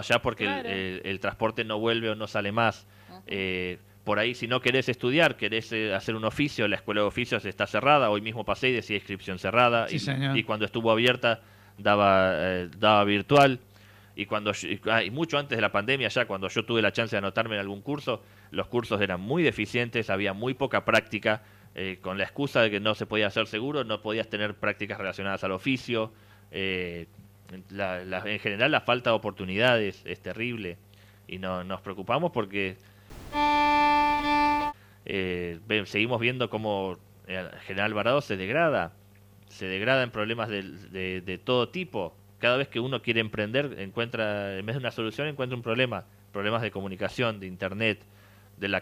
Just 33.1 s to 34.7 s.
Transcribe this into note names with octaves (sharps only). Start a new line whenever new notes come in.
D4
D4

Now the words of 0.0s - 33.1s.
allá porque el, transporte no vuelve o no sale más. Eh, por ahí, si no querés estudiar, querés eh, hacer un oficio, la escuela de oficios está cerrada. Hoy mismo pasé y decía inscripción cerrada. y, cuando estuvo abierta, daba, daba virtual. Y cuando ah, mucho antes de la pandemia, ya cuando yo tuve la chance de anotarme en algún curso, los cursos eran muy deficientes, había muy poca práctica eh, con la excusa de que no se podía hacer seguro, no podías tener prácticas relacionadas al oficio. Eh, en general la falta de oportunidades es terrible y no, nos preocupamos porque